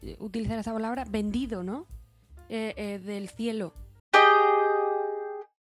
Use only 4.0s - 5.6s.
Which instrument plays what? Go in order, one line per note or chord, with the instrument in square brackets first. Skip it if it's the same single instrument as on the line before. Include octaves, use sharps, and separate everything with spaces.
[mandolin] G4 G#4 D#5 G5